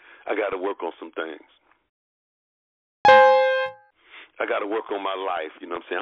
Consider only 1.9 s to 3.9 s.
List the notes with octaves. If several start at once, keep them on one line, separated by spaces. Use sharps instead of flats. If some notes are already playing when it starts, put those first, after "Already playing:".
C5 G#5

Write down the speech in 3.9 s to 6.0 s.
I got to work on my life. You know what I'm saying?